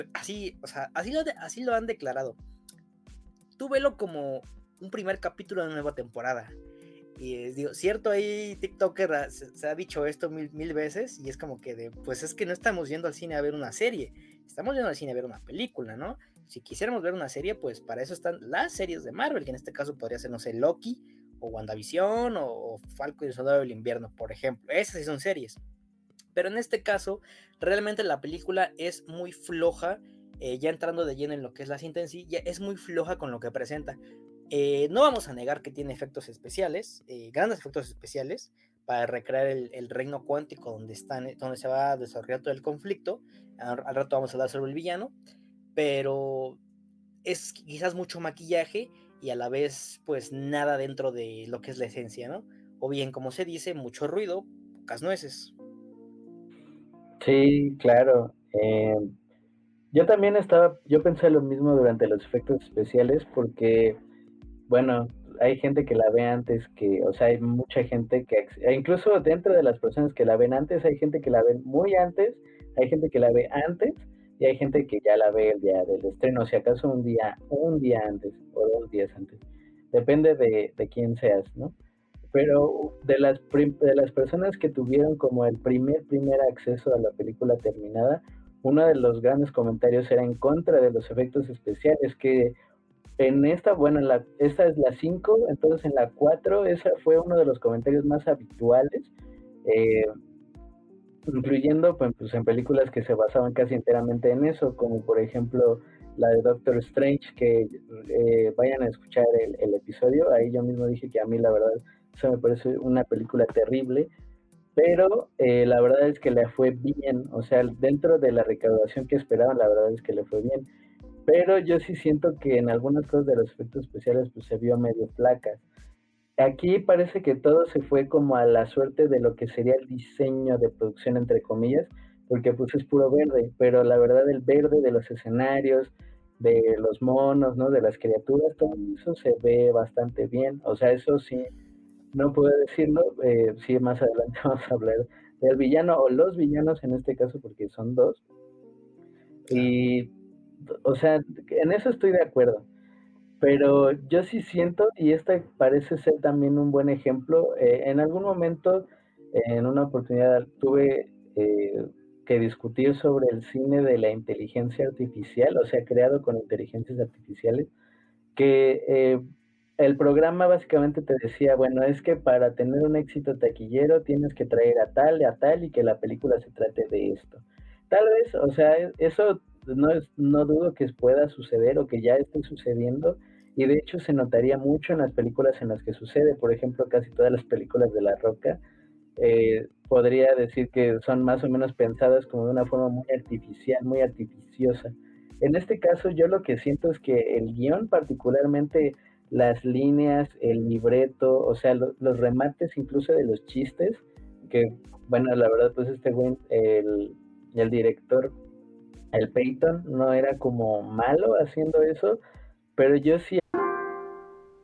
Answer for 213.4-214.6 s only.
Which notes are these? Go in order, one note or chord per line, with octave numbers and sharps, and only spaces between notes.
F4 G4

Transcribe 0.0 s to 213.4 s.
así, o sea, así lo, así lo han declarado. Tú velo como un primer capítulo de una nueva temporada. Y digo, cierto, ahí TikToker se, ha dicho esto mil, mil, veces y es como que de, pues es que no estamos yendo al cine a ver una serie, estamos yendo al cine a ver una película, ¿no? Si quisiéramos ver una serie, pues para eso están las series de Marvel, que en este caso podría ser, no sé, Loki o WandaVision o, o Falcon y el Soldado del Invierno, por ejemplo. Esas sí son series. Pero en este caso, realmente la película es muy floja, eh, ya entrando de lleno en lo que es la cinta en sí, ya es muy floja con lo que presenta. Eh, no vamos a negar que tiene efectos especiales, eh, grandes efectos especiales, para recrear el, reino cuántico donde, están, donde se va a desarrollar todo el conflicto. Al, rato vamos a hablar sobre el villano, pero es quizás mucho maquillaje y a la vez pues nada dentro de lo que es la esencia, ¿no? O bien, como se dice, mucho ruido, pocas nueces. Sí, claro. yo también estaba, yo pensé lo mismo durante los efectos especiales porque bueno, hay gente que la ve antes que, o sea, hay mucha gente que, e incluso dentro de las personas que la ven antes, hay gente que la ve muy antes, hay gente que la ve antes y hay gente que ya la ve el día del estreno, si acaso un día, un día antes o dos días antes. Depende de, de quién seas, ¿no? Pero de las, de las personas que tuvieron como el primer, primer acceso a la película terminada, uno de los grandes comentarios era en contra de los efectos especiales, que en esta, bueno, la, esta es la 5, entonces en la 4, esa fue uno de los comentarios más habituales, eh, incluyendo pues, pues, en películas que se basaban casi enteramente en eso, como por ejemplo la de Doctor Strange, que eh, vayan a escuchar el, episodio, ahí yo mismo dije que a mí la verdad eso me parece una película terrible, pero eh, la verdad es que le fue bien, o sea, dentro de la recaudación que esperaban, la verdad es que le fue bien pero yo sí siento que en algunas cosas de los efectos especiales pues se vio medio placas. Aquí parece que todo se fue como a la suerte de lo que sería el diseño de producción entre comillas, porque pues es puro verde, pero la verdad el verde de los escenarios, de los monos, ¿no? De las criaturas, todo eso se ve bastante bien. O sea, eso sí, no puedo decirlo, eh, sí, más adelante vamos a hablar del villano o los villanos en este caso, porque son dos. Y o sea, en eso estoy de acuerdo. Pero yo sí siento, y esta parece ser también un buen ejemplo, eh, en algún momento, en una oportunidad, tuve eh, que discutir sobre el cine de la inteligencia artificial, o sea, creado con inteligencias artificiales, que eh, el programa básicamente te decía, bueno, es que para tener un éxito taquillero tienes que traer a tal, a tal, y que la película se trate de esto. Tal vez, o sea, eso no, es, no dudo que pueda suceder o que ya esté sucediendo y de hecho se notaría mucho en las películas en las que sucede, por ejemplo, casi todas las películas de La Roca, eh, podría decir que son más o menos pensadas como de una forma muy artificial, muy artificiosa. En este caso yo lo que siento es que el guion, particularmente las líneas, el libreto, o sea, los remates incluso de los chistes, que bueno, la verdad pues este güey, el, el director el Peyton no era como malo haciendo eso, pero yo sí